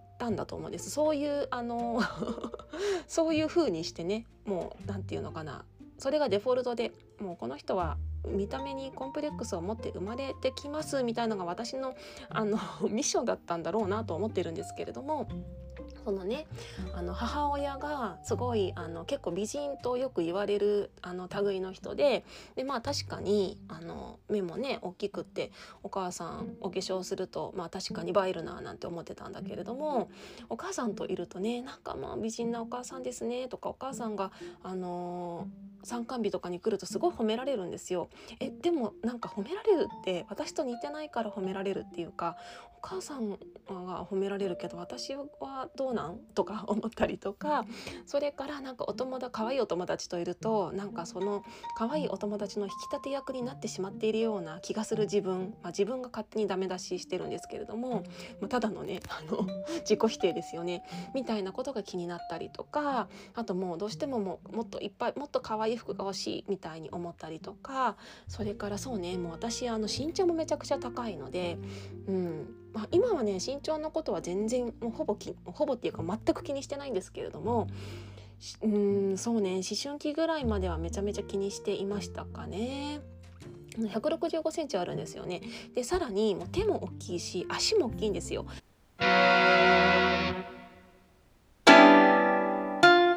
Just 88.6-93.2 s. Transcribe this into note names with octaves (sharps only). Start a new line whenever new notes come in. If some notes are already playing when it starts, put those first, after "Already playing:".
E2 F#3 B4 F5
G3 B3 C#4 D4 E4 G4
F4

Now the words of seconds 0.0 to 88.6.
たんだと思うんですそういうあのそういう風にしてねもう何て言うのかなそれがデフォルトでもうこの人は見た目にコンプレックスを持って生まれてきますみたいなのが私のあの ミッションだったんだろうなと思ってるんですけれども。そのねあの母親がすごいあの結構美人とよく言われるあの類の人ででまあ確かにあの目もね大きくってお母さんお化粧するとまあ確かに映えるななんて思ってたんだけれどもお母さんといるとねなんかまあ美人なお母さんですねとかお母さんがあの参観日とかに来るとすごい褒められるんですよ。えでもなんか褒められるって私と似てないから褒められるっていうかお母さんが褒められるけど私はどうなんとか思ったりとかそれからなんかお友達可愛いお友達といるとなんかその可愛いお友達の引き立て役になってしまっているような気がする自分、まあ、自分が勝手にダメ出ししてるんですけれども、まあ、ただのねあの自己否定ですよねみたいなことが気になったりとかあともうどうしてももうもっといっぱいもっと可愛い服が欲しいみたいに思ったりとかそれからそうねもう私あの身長もめちゃくちゃ高いので、うん。まあ、今はね身長のことは全然もうほぼきほぼていうか全く気にしてないんですけれどもうんそうね思春期ぐらいまではめちゃめちゃ気にしていましたかね。165センチあるんですよね。でさらにもう手も大きいし足も大きいんですよ。